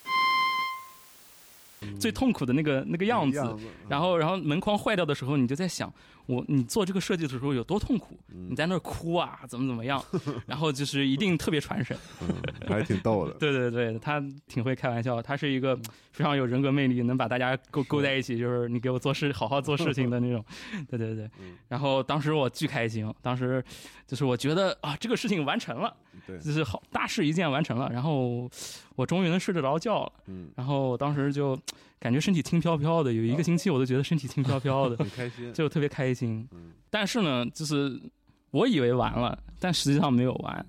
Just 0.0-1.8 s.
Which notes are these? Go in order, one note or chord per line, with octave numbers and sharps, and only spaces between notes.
C6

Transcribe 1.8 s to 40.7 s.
最痛苦的那个那个样子。然后，然后门框坏掉的时候，你就在想，我你做这个设计的时候有多痛苦，嗯。你在那儿哭啊，怎么怎么样，然后就是一定特别传神。嗯还挺逗的， 对对对，他挺会开玩笑，他是一个非常有人格魅力，能把大家勾勾在一起，就是你给我做事，好好做事情的那种。对对对。嗯，然后当时我巨开心，当时就是我觉得啊，这个事情完成了，对，就是好大事一件完成了，然后我终于能睡得着觉了。嗯，然后我当时就感觉身体轻飘飘的，有一个星期我都觉得身体轻飘飘的， 很开心，就特别开心。嗯但是呢，就是我以为完了，但实际上没有完。